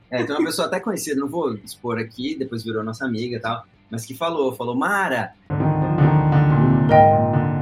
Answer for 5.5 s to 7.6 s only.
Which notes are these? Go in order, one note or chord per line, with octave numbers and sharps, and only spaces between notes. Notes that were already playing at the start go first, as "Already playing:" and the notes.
Already playing: G#2 D3 C5
D#3
F3
D3
D#3
D3
A#2
C3
G#2 A#4 D#5 G5
A#2
D3